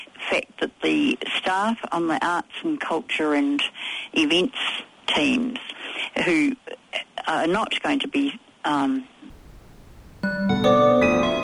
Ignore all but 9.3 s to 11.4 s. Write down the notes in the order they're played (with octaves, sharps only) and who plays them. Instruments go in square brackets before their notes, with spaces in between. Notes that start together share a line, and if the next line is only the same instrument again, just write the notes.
[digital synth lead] G3 [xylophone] F#6
[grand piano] B2 D3 A3 [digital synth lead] F#5
[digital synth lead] B3 [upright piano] C4 [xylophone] D5 D6
[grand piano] G1 D2 F3 [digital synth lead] D#6 [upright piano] B6 D#7
[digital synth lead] E5 [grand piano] C6